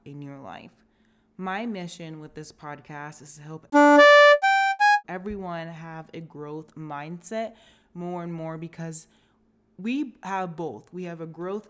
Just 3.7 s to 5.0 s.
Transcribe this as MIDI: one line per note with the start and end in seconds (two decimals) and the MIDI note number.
3.74 3.96 62
3.98 4.32 74
4.43 4.71 79
4.80 4.94 80